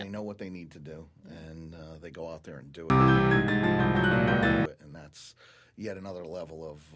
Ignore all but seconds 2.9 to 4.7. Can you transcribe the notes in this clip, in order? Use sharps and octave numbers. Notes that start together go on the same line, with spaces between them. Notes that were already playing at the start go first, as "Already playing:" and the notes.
Already playing: C2 C3 D6
E3
G6
C3
G#2 G#6
G#2 A6
F3 A6
C2 G6
F#3 G6
F#6
A#2
C#2 G6
E3 A6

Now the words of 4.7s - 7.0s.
it. And that's yet another level of.